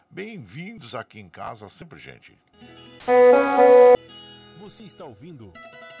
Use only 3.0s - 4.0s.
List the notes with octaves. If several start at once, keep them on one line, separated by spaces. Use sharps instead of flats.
B3
C#4
B3